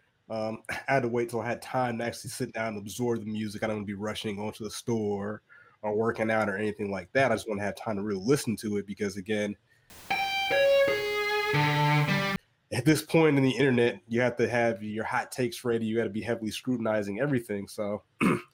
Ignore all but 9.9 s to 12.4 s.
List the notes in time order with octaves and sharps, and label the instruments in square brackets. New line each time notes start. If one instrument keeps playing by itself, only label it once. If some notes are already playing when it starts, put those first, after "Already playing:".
[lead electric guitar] G5
C#5
G#4
D3
G3